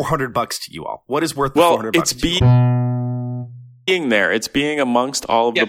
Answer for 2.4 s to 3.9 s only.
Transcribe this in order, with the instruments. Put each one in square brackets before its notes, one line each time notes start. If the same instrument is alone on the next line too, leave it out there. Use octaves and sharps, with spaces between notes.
[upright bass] B2